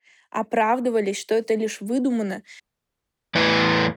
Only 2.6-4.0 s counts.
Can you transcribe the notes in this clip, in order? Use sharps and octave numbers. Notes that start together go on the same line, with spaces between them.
E2 A2 E4 B4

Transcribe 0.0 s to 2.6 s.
оправдывались, что это лишь выдумано,